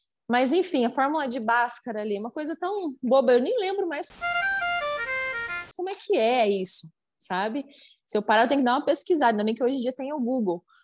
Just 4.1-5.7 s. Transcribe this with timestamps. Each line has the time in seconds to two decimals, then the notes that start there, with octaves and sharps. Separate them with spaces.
4.22 F5
4.34 F5
4.42 G5
4.61 F5
4.81 D5
4.98 A#4
5.06 C5
5.33 A#4
5.48 F4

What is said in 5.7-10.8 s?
como é que é isso, sabe? Se eu parar, eu tenho que dar uma pesquisada, ainda bem que hoje em dia tem o Google.